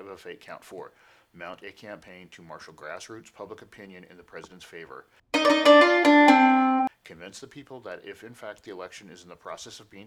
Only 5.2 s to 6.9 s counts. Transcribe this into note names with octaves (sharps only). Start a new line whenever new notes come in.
D#4 D#5
D5
D#4 D#5
D4 D5
F4
D4
C4